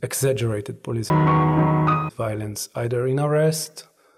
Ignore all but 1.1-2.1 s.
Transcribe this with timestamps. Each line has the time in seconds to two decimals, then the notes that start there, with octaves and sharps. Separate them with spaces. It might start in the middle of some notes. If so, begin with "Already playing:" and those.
Already playing: E2 D#3 F#3 B5
1.26 E2 C#6
1.57 D#3 F#3
1.87 D#6